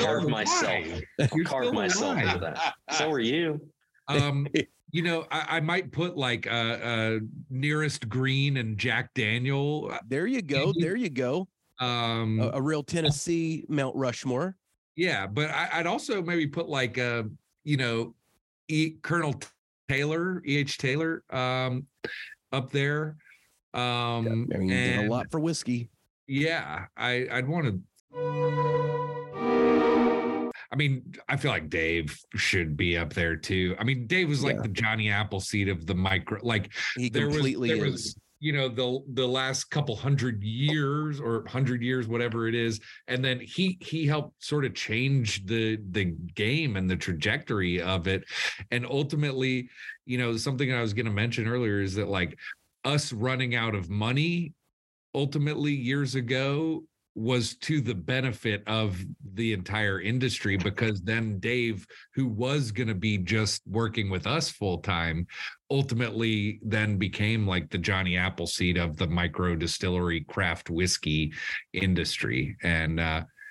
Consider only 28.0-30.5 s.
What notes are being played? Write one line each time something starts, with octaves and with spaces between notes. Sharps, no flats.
D3 B4
B3 D#4 E4 G4 A#4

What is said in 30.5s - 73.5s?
I mean, I feel like Dave should be up there too. I mean, Dave was like Yeah. the Johnny Appleseed of the micro. Like He there was, completely there is. was, you know, the the last couple hundred years or hundred years, whatever it is, and then he he helped sort of change the the game and the trajectory of it, and ultimately, you know, something I was going to mention earlier is that like us running out of money, ultimately years ago was to the benefit of the entire industry because then Dave, who was going to be just working with us full time, ultimately then became like the Johnny Appleseed of the micro distillery craft whiskey industry. And uh,